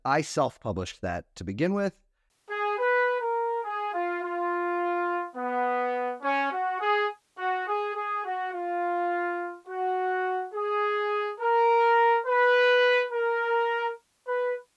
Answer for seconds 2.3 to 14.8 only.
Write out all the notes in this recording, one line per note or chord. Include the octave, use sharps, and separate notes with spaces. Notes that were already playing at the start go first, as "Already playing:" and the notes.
G#4
B4
A#4
G#4
F4
F4
B3
C#4
F#4
G#4
F#4
G#4
G#4
F#4
F4
F#4
G#4
A#4
B4
A#4
B4